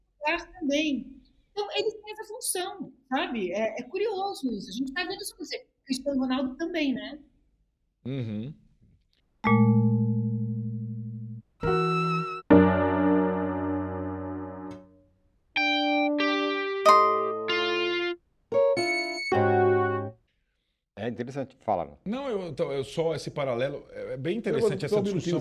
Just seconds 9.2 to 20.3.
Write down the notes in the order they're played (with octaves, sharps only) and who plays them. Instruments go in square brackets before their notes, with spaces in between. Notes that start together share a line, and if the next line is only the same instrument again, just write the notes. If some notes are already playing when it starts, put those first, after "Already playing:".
[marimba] A#2 G#3 A3
[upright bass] E3 [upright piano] F#4 A#4 [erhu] E6
[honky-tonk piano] F#2 D4 A#4
[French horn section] D4 [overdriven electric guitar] G5
[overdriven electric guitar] G4
[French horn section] A2 A4 [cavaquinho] D#5 C6
[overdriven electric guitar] F4
[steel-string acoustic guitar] A#4 C#5
[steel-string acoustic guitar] D4 E4 F4 [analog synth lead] C#7
[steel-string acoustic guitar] G#2 C#4 G4 [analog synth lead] F#4